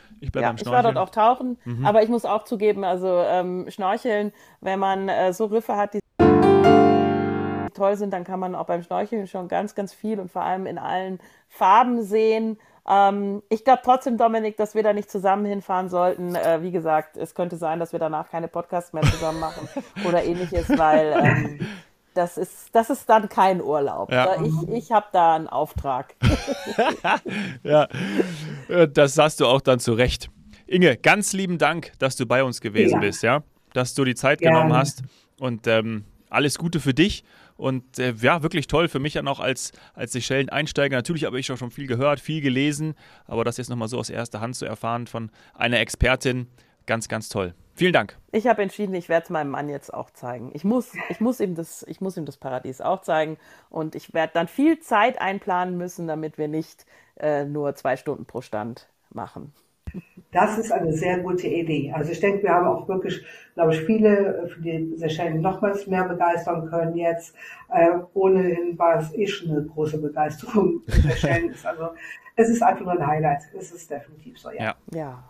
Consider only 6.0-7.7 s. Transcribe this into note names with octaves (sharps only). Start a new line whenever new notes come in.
G2 D3 A3 F4
G4
D3 A3 F5